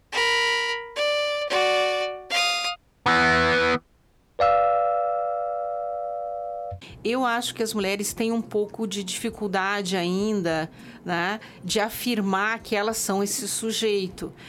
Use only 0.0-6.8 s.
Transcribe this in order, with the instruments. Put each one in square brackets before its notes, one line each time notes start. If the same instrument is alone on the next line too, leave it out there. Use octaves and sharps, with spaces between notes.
[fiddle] A#4 B5
D5
F#4 D5
F5 D#6
[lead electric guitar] E3 B3
[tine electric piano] B4 D5 F5 E6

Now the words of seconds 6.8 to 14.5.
Eu acho que as mulheres têm um pouco de dificuldade ainda, né, de afirmar que elas são esse sujeito,